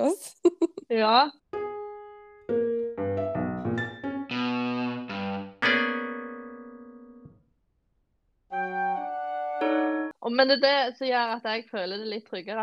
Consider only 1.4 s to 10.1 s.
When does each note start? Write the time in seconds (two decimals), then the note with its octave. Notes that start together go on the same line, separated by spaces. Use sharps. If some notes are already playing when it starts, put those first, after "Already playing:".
1.53 G#4
2.49 A#3
2.98 G2
3.17 E5
3.35 B1
3.65 A#2
3.78 A6
4.04 C#4
4.31 B2
5.09 G2
5.62 A#3 B3 C#4 G#4 D5
8.52 F#3 G5
8.96 D4 F#5
9.61 D#4 A4 C#5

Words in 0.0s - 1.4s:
oss. ja.